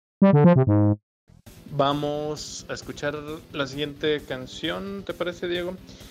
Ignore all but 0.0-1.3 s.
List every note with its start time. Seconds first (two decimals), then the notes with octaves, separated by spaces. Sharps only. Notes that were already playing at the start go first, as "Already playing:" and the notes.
0.22 G3
0.33 D3
0.44 F3
0.56 C3
0.67 G#2